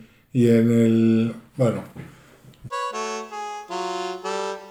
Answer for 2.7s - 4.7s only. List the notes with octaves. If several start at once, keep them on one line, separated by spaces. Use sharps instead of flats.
B4 C#5
A3 F#4 C#5
G#4
F#3 F4
G3 A4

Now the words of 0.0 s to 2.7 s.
Y en el. Bueno,